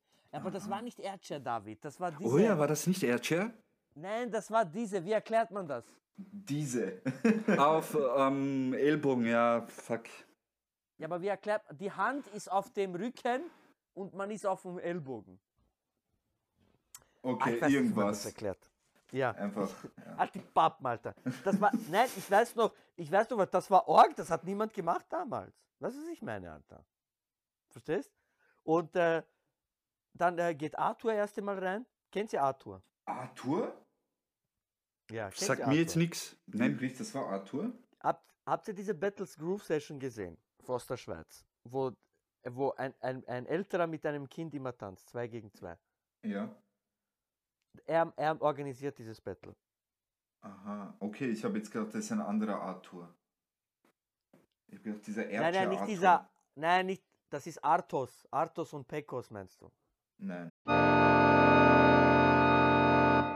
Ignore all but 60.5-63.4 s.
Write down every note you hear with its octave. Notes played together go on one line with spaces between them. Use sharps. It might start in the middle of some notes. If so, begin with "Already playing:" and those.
F2 C3 A#3 D4 D#6